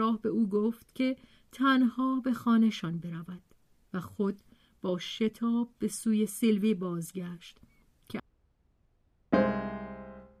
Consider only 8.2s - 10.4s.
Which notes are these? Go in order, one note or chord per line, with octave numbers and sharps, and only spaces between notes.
C2 G#3 C5